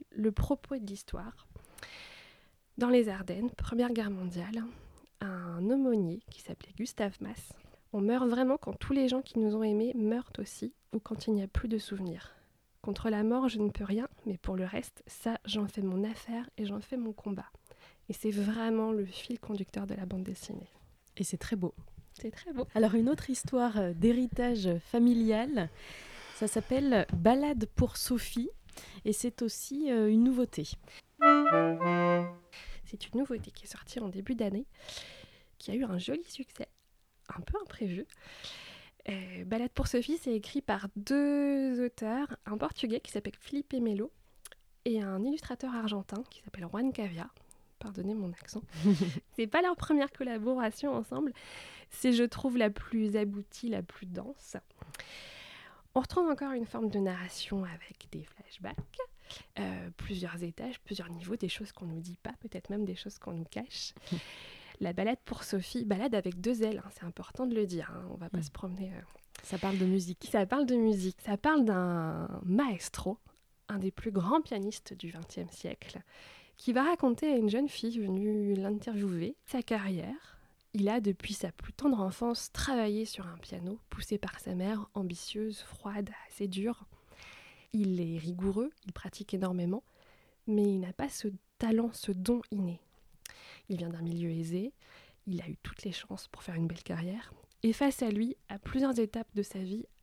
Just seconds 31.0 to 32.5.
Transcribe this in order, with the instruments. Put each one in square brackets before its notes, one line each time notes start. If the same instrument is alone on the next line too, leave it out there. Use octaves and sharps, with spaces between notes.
[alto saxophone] D4 [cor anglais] E5
[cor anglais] E5
[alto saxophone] E3 [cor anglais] D5
[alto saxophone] F3 [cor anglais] C5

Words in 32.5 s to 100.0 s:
C'est une nouveauté qui est sortie en début d'année qui a eu un joli succès, un peu imprévu. Euh, Balade pour Sophie, c'est écrit par deux auteurs, un portugais qui s'appelle Felipe Melo et un illustrateur argentin qui s'appelle Juan Cavia. Pardonnez mon accent. c'est pas leur première collaboration ensemble. C'est, je trouve, la plus aboutie, la plus dense. On retrouve encore une forme de narration avec des flashbacks, euh, plusieurs étages, plusieurs niveaux, des choses qu'on nous dit pas, peut-être même des choses qu'on nous cache. La balade pour Sophie, balade avec deux ailes, hein, c'est important de le dire, hein, on va pas mm. se promener. Euh. Ça parle de musique. Ça parle de musique, ça parle d'un maestro, un des plus grands pianistes du XXe siècle, qui va raconter à une jeune fille venue l'interviewer sa carrière. Il a, depuis sa plus tendre enfance, travaillé sur un piano, poussé par sa mère, ambitieuse, froide, assez dure. Il est rigoureux, il pratique énormément, mais il n'a pas ce talent, ce don inné. Il vient d'un milieu aisé, il a eu toutes les chances pour faire une belle carrière, et face à lui, à plusieurs étapes de sa vie,